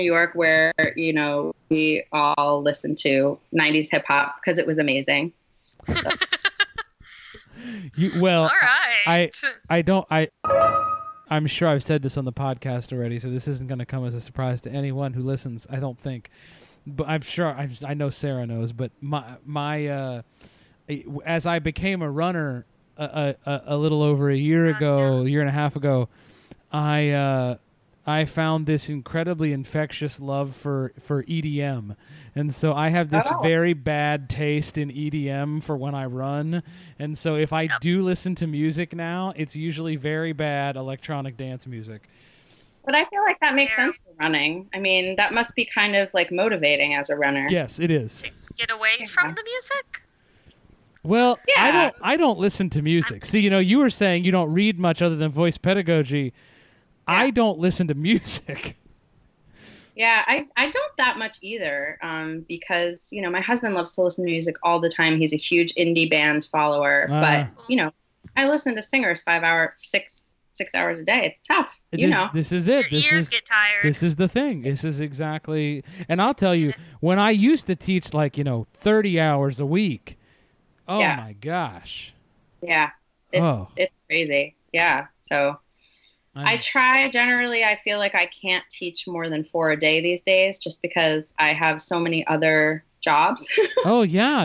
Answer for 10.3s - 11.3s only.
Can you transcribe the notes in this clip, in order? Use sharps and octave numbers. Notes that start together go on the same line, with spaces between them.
D#6
C#5
E5
D#6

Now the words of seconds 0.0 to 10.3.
York, where you know we all listened to '90s hip hop because it was amazing. You, well, All right. I- I don't. I